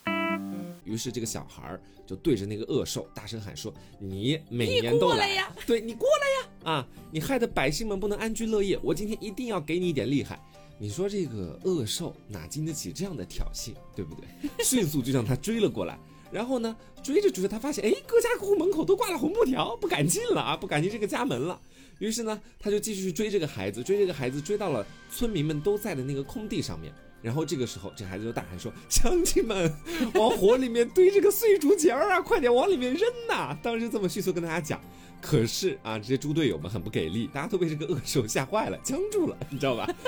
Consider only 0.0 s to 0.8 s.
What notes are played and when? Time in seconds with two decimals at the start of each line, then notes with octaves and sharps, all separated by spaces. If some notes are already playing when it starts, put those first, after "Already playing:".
0.07 G2 E4
0.29 G2
0.52 F3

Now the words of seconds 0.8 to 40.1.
于是这个小孩儿就对着那个恶兽大声喊说：“你每年都来呀，对你过来呀！啊，你害得百姓们不能安居乐业，我今天一定要给你一点厉害。”你说这个恶兽哪经得起这样的挑衅，对不对？迅速就向他追了过来，然后呢，追着追着，他发现，哎，各家各户门口都挂了红布条，不敢进了啊，不敢进这个家门了。于是呢，他就继续追这个孩子，追这个孩子，追到了村民们都在的那个空地上面。然后这个时候，这孩子就大喊说：“乡亲们，往火里面堆这个碎竹节儿啊，快点往里面扔呐！”当时这么迅速跟大家讲。可是啊，这些猪队友们很不给力，大家都被这个恶兽吓坏了，僵住了，你知道吧？